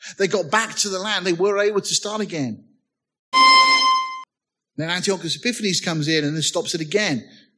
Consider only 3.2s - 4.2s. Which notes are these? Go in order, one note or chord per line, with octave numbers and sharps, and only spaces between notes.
C6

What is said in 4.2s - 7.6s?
Then Antiochus Epiphanes comes in and then stops it again.